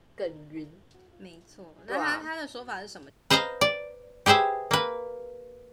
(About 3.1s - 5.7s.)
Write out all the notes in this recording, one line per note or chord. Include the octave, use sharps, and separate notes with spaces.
B4 C5 D#5 F5 A#5
D5
G4 G#4 B4 C5 E5
A#3 B4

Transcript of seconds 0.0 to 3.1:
更晕，没错。那他他的说法是什么？